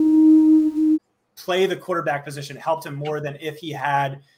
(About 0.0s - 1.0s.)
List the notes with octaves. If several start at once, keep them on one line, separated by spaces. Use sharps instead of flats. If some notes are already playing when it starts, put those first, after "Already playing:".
Already playing: D#4
D#4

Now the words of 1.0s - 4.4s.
play the quarterback position helped him more than if he had